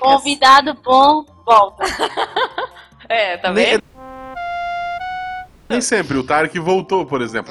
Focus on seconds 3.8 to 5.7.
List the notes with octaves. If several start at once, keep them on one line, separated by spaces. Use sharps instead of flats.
C4
F5
F#5